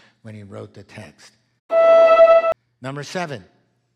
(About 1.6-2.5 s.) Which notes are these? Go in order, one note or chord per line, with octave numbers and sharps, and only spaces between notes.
E5